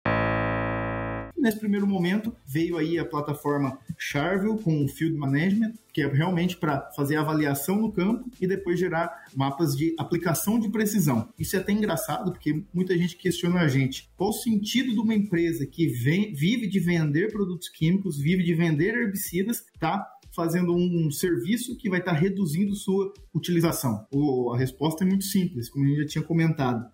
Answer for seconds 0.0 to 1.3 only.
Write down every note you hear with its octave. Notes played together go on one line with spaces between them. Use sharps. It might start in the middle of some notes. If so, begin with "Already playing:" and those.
A1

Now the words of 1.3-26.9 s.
Nesse primeiro momento, veio aí a plataforma Charville com o Field Management, que é realmente para fazer avaliação no campo e depois gerar mapas de aplicação de precisão. Isso é até engraçado, porque muita gente questiona a gente qual o sentido de uma empresa que vem, vive de vender produtos químicos, vive de vender herbicidas, tá fazendo um serviço que vai estar reduzindo sua utilização? O, a resposta é muito simples, como a gente já tinha comentado.